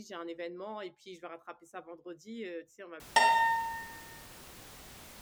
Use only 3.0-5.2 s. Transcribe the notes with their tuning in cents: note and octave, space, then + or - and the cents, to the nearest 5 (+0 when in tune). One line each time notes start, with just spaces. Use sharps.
A#5 -35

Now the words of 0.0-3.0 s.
j'ai un événement et puis je vais rattraper ça vendredi, euh, tu sais, on va